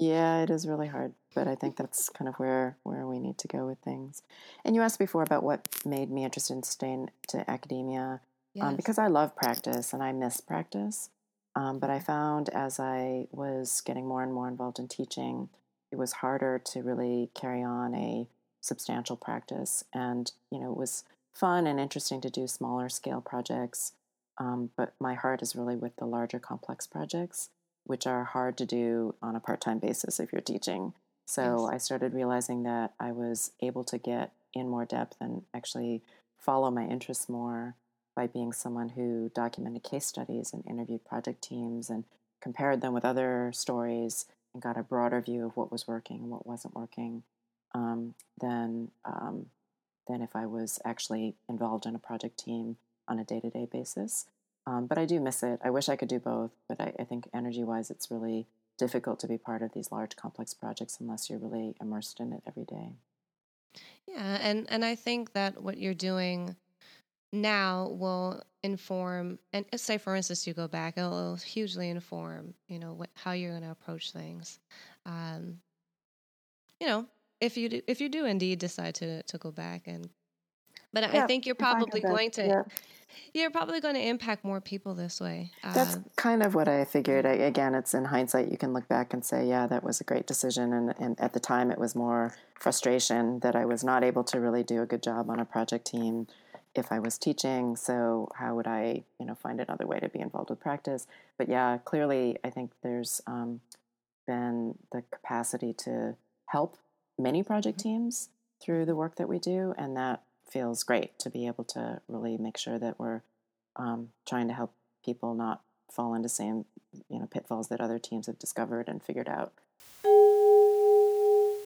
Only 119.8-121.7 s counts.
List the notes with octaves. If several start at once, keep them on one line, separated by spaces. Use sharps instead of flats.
G#4 G5